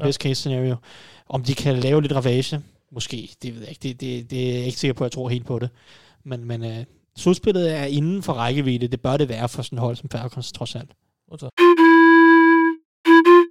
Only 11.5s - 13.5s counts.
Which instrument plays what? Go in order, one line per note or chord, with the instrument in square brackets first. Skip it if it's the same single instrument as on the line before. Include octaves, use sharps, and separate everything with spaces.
[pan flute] F4
E4
E4
F4